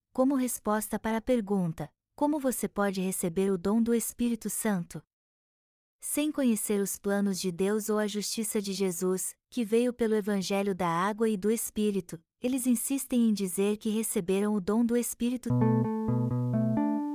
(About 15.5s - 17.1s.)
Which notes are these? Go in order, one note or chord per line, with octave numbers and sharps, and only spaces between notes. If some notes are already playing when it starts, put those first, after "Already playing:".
Already playing: B2
A3
A3
B2
B2
A3
D4